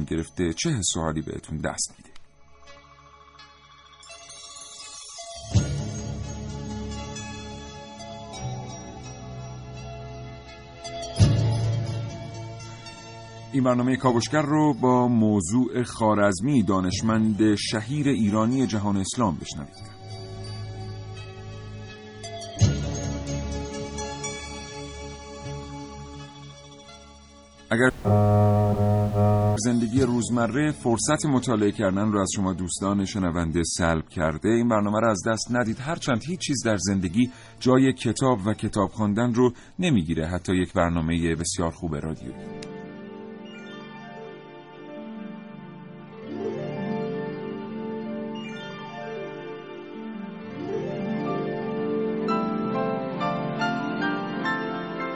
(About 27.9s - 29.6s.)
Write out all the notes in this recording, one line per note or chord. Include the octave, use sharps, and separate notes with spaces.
G#2
G#2
G#2